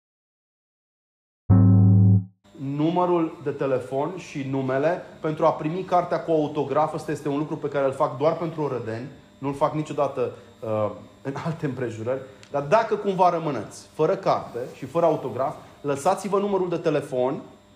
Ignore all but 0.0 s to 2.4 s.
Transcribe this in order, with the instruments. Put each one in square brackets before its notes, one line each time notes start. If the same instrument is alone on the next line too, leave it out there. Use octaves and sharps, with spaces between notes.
[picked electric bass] G#2 F#3 C4